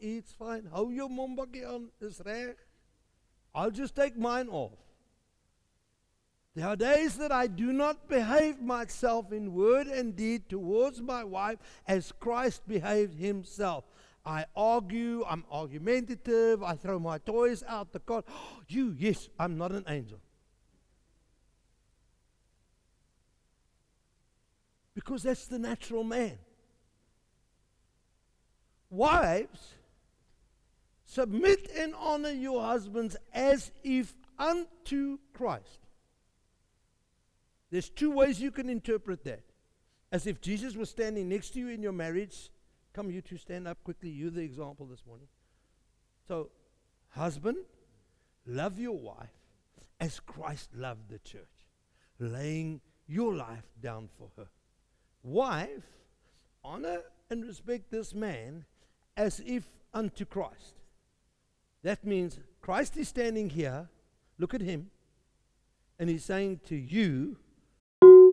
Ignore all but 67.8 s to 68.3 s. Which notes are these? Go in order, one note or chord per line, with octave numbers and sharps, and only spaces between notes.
F#4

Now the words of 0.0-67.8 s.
It's fine. Hou your mombakkie on. Is reg. I'll just take mine off. There are days that I do not behave myself in word and deed towards my wife as Christ behaved himself. I argue, I'm argumentative, I throw my toys out the car. you, yes, I'm not an angel. Because that's the natural man. Wives, submit and honor your husbands as if unto Christ. There's two ways you can interpret that. As if Jesus was standing next to you in your marriage. Come, you two, stand up quickly. You're the example this morning. So, husband, love your wife as Christ loved the church, laying your life down for her. Wife, honor and respect this man as if unto Christ. That means Christ is standing here, look at him, and he's saying to you,